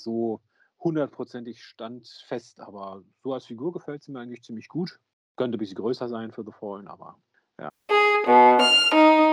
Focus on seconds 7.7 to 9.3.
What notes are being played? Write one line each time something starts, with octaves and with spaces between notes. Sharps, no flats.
G#4
B2
F6
D#4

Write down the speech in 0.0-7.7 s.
so hundertprozentig standfest. Aber so als Figur gefällt sie mir eigentlich ziemlich gut. Könnte ein bisschen größer sein für The Fallen, aber ja.